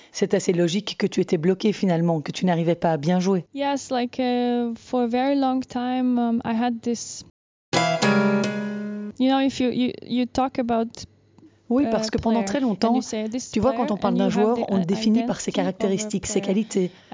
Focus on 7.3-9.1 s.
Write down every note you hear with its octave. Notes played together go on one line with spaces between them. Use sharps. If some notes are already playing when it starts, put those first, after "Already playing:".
E3 E4 E5 F5
C#3 G3 G#3 A#4
G#3